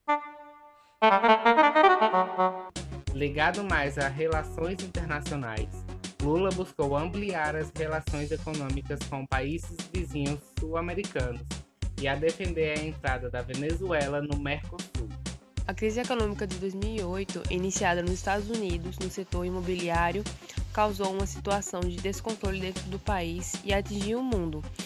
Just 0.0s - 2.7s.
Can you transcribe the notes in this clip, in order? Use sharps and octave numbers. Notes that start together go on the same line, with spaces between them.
D4
A3
G3
A#3
A3
A#3
D#4
D4
D#4
G4
F#4
A3
F#3
F#3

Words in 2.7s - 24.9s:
Ligado mais a relações internacionais, Lula buscou ampliar as relações econômicas com países vizinhos sul-americanos e a defender a entrada da Venezuela no Mercosul. A crise econômica de 2008, iniciada nos Estados Unidos no setor imobiliário, causou uma situação de descontrole dentro do país e atingiu o mundo,